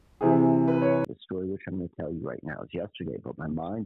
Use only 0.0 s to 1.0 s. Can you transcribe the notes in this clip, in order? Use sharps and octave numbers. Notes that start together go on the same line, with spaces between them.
C3 E3 G#4
B4
C#5